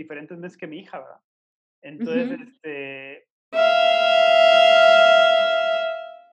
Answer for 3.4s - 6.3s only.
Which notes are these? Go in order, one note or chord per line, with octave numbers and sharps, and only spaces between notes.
E5 F5